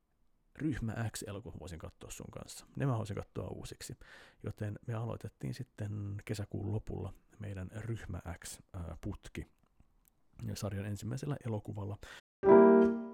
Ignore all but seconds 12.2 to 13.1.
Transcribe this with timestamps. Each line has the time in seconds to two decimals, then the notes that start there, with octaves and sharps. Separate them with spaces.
12.43 G4
12.46 G3
12.49 E4
12.51 A#3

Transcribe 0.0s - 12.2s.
ryhmä X-elokuva voisin katsoa sun kanssa. Ne mä voisin katsoa uusiksi. Joten me aloitettiin sitten kesäkuun lopulla meidän ryhmä X-putki sarjan ensimmäisellä elokuvalla,